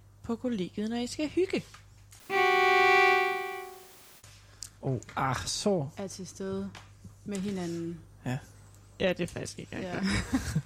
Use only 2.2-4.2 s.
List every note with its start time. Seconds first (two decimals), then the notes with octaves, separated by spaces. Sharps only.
2.30 F#4 G4